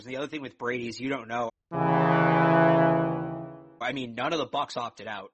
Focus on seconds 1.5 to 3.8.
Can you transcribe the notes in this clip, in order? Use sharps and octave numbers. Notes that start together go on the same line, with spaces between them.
D#2 C#3 E3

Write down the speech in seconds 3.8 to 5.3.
I mean, none of the Bucs opted out.